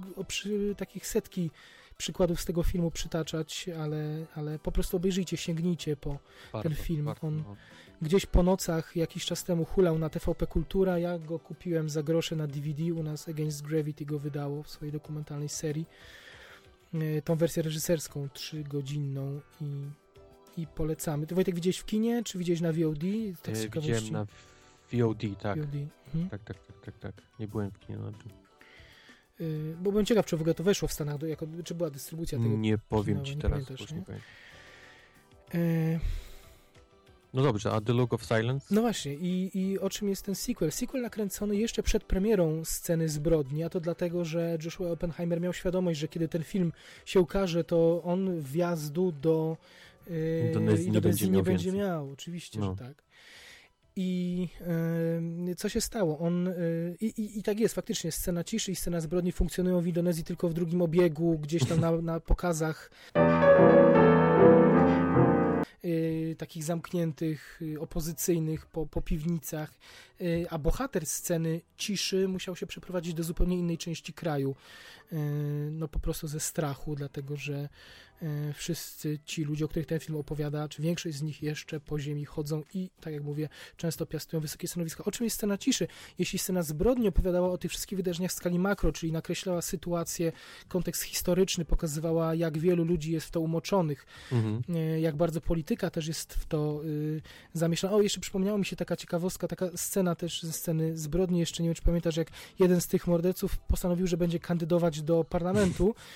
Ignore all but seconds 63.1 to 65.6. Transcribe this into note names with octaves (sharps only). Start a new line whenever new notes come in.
E2 D5
C#5
E3 G3 A#3
C#5
E2 A4
E3 G3 A#3
F2
D3 F3 A#3